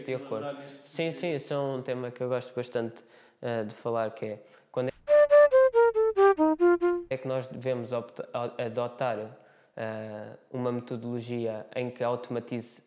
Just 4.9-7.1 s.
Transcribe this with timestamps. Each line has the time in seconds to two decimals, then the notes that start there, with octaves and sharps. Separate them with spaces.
5.09 D5
5.30 D5
5.52 C5
5.74 A#4
5.95 A4
6.16 G4
6.38 D#4
6.59 F4
6.81 F4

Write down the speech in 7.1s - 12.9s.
é que nós devemos adotar uh, uma metodologia em que automatize